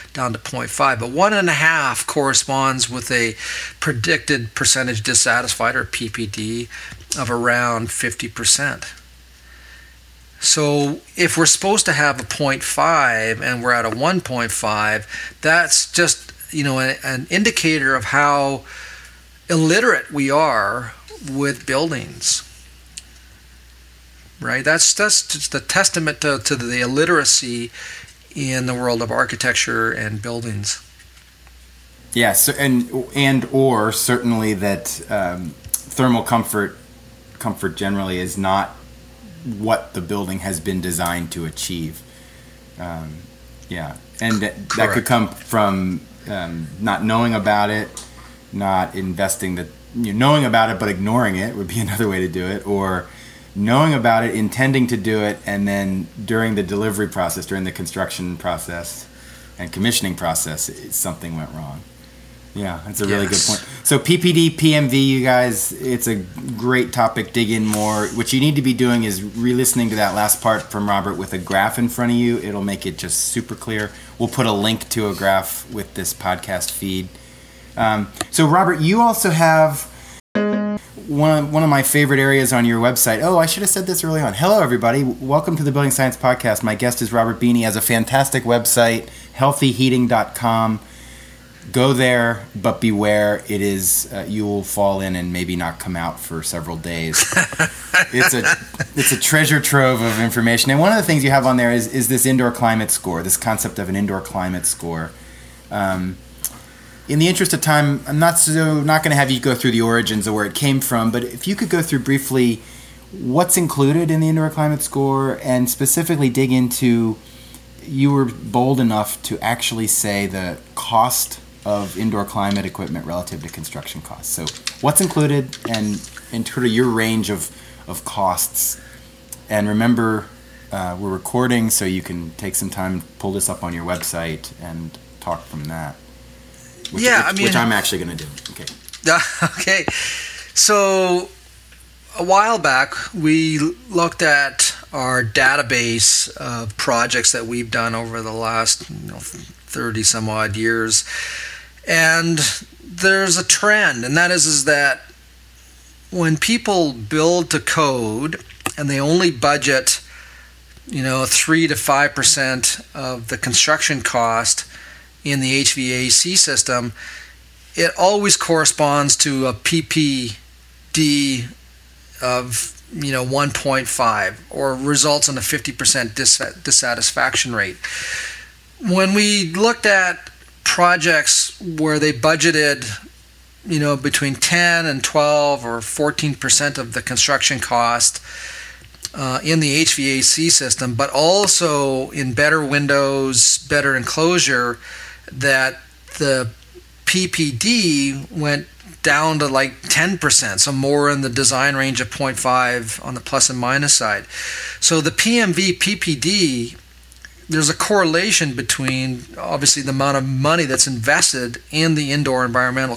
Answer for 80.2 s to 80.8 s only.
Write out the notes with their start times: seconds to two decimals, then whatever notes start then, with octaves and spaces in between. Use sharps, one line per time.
80.35 G#3
80.53 G#3